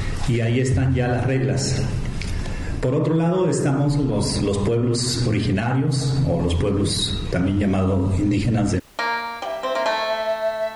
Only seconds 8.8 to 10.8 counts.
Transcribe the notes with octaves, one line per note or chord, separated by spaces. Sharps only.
A#3
G3 E5 G5
C4
A#3
A3